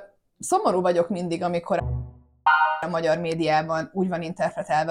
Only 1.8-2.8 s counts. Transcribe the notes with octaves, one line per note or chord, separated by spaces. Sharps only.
D2 B2
G5 A#5 C6 D#6 F6 F#6
D#5